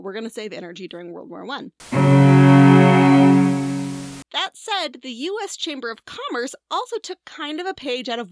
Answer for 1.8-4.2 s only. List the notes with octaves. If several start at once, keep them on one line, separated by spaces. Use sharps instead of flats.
C#3 F#3